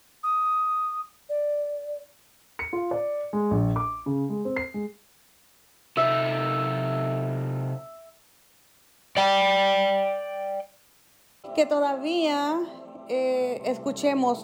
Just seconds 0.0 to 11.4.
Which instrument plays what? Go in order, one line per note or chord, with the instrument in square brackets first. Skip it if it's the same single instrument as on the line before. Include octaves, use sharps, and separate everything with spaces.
[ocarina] D#6
D5
[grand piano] C#7
F4
D5
G#3
A#1
D6
C#3
G#3
C4
C7
G#3
[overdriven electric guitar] C3 D#4 [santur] E5
[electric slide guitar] D5 G5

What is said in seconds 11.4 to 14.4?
que todavía eh, escuchemos,